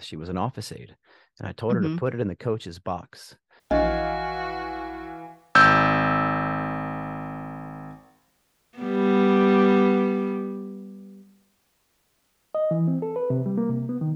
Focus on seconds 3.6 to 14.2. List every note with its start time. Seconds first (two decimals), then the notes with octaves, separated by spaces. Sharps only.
3.71 A#1 E3 F#4 D#5 F5 G#5
5.55 G#1 E6 G6
8.78 G3 B3
12.55 D#5
12.71 E3
12.88 C4
13.02 A4
13.16 B4
13.30 C3
13.46 G3
13.58 A#3
13.70 C3
13.89 B3
14.01 D#3